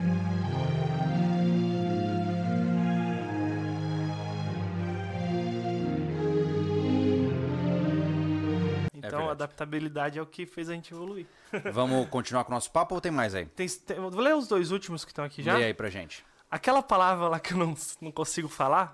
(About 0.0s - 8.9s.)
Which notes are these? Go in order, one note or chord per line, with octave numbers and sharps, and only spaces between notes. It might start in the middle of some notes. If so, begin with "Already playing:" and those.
Already playing: G2 F3 G#5
F2 C3 D#3 G5
A#2 F3 F5
F5
G#2 F3
F5
A#2 F3
G#5
G#2 D#3
G#2 D#3 G#5
G2 F3
G5
A#2 F3 F5
F2 D#3
G#4
G2 D#3
C4
F2 C3 F3
D4
G2 D#3 D#4
G2 D3 F3 A#4